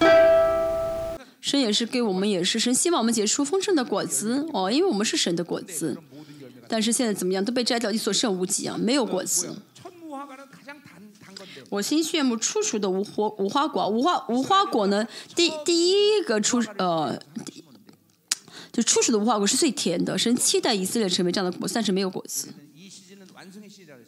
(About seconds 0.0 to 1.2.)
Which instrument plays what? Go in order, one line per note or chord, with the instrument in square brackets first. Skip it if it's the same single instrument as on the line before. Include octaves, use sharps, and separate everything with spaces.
[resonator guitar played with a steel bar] E4 G4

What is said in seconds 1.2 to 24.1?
神也是给我们也是神希望我们结出丰盛的果子哦因为我们是神的果子。但是现在怎么样都被摘掉一所剩无几啊没有果子。我心羡目初熟的无花无花果无花无花果呢第第一个初呃就初始的无花果是最甜的神期待以色列成为这样的果但是没有果子。